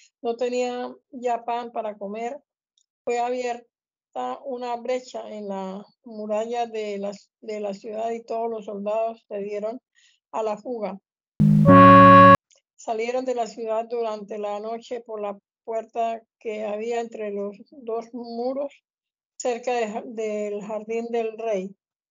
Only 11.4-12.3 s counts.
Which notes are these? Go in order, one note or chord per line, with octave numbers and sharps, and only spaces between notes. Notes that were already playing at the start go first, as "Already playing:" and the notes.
Already playing: D#3 G#3
A2 F#3 C#4 C#5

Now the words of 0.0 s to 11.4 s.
no tenía ya pan para comer, fue abierta una brecha en la muralla de la, ciudad y todos los soldados se dieron a la fuga.